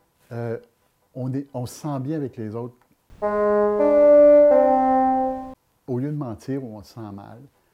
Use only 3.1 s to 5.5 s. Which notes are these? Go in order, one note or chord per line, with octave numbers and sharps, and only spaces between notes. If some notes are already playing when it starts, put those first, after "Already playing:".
G#3
D4
C4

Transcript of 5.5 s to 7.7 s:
au lieu de mentir ou on se sent mal.